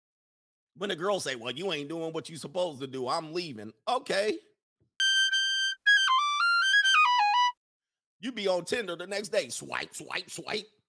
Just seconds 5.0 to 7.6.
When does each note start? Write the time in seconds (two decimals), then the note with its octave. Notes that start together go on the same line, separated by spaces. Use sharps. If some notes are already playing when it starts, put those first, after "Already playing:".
Already playing: G6
5.31 G6
5.86 G#6
5.96 G6
6.07 C6
6.18 D6
6.40 F6
6.62 G6
6.72 G#6
6.83 G6
6.94 D#6
7.05 B5
7.19 G#5
7.33 B5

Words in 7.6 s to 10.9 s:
You be on Tinder the next day, swipe, swipe, swipe.